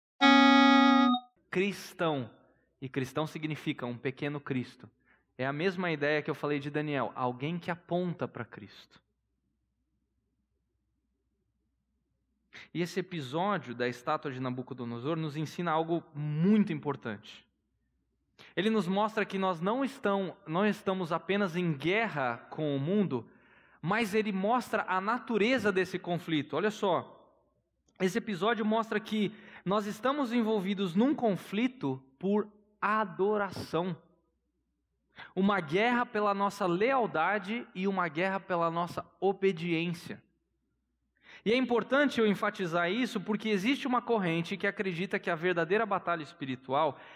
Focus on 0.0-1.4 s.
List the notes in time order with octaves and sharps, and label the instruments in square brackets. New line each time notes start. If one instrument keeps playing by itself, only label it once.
[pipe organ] B3 D#6 [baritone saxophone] C#4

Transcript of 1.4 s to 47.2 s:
cristão. E cristão significa um pequeno Cristo. É a mesma ideia que eu falei de Daniel, alguém que aponta para Cristo. E esse episódio da estátua de Nabucodonosor nos ensina algo muito importante. Ele nos mostra que nós não, estão, não estamos apenas em guerra com o mundo, mas ele mostra a natureza desse conflito. Olha só, esse episódio mostra que nós estamos envolvidos num conflito por adoração. Uma guerra pela nossa lealdade e uma guerra pela nossa obediência. E é importante eu enfatizar isso porque existe uma corrente que acredita que a verdadeira batalha espiritual